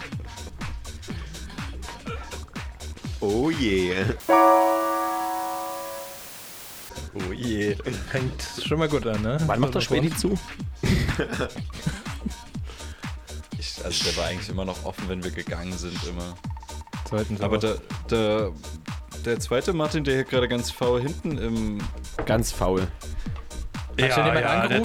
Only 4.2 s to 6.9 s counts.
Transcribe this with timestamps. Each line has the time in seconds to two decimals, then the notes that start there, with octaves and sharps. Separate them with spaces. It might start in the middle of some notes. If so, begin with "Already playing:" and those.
4.29 E4 C#5 F#5 A#5 D6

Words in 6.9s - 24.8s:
Oh je. Fängt schon mal gut an, ne? Wann macht der Späti zu? Ich, also der war eigentlich immer noch offen, wenn wir gegangen sind, immer. Sie Aber der, der, der zweite Martin, der hier gerade ganz faul hinten im. Ganz faul. Hat schon jemand der angerufen?